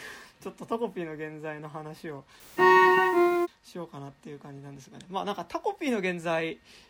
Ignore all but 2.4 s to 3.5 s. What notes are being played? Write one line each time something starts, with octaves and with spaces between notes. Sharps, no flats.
F#4 A#5
F4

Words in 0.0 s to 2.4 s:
ちょっとタコピーの現在の話を